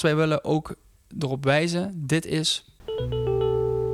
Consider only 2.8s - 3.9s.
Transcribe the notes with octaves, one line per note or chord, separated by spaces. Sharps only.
A4
C2 B2 B3 B4
A4
G4
A4